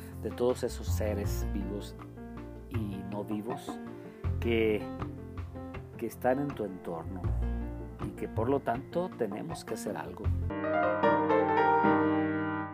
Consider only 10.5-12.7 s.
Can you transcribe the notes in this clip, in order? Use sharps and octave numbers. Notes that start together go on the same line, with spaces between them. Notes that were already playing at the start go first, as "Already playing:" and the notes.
Already playing: G2 D#3
D#5
F5
C5 D#5
G2 D#3 A#4 D5
A4 C5
G4
A4
G4 A#4
G2 D#3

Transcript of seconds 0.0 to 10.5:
de todos esos seres vivos y no vivos que, que están en tu entorno y que por lo tanto tenemos que hacer algo.